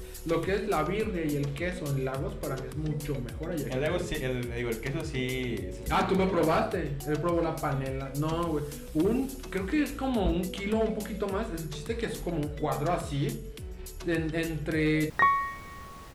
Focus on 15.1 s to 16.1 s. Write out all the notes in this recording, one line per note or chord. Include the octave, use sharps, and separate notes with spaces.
C#6 A#6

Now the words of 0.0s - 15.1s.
lo que es la birria y el queso en Lagos para mí es mucho mejor allá. El, Lagos sí, el, digo, el queso sí. sí. Ah, tú me probaste. Él probó la panela. No, güey. Un, creo que es como un kilo, un poquito más. El chiste que es como un cuadro así. En- entre.